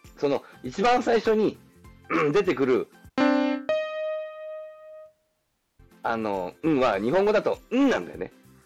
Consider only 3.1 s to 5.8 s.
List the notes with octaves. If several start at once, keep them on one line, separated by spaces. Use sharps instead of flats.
C4 D4
D#5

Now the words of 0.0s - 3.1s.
その、一番最初に、出てくる、